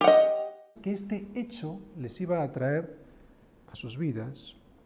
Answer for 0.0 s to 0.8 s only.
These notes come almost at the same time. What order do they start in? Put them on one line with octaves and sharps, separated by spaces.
G4 F#5 D#5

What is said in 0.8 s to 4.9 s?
que este hecho les iba a traer a sus vidas,